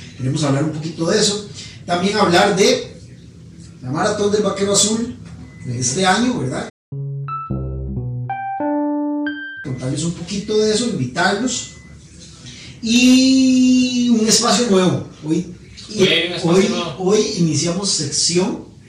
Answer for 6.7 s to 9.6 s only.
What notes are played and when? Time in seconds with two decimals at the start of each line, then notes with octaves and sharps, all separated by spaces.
6.92 C#3
7.28 E6
7.50 C2
7.97 B2
8.30 G5
8.60 D4
9.27 G6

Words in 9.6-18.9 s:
Contarles un poquito de eso, invitarlos. Y un espacio nuevo. Hoy, hoy, hoy iniciamos sección